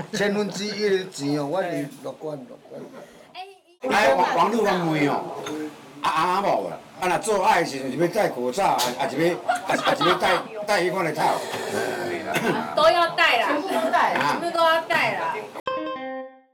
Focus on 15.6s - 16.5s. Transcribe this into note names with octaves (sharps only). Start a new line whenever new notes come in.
C5
D#4
C5
C4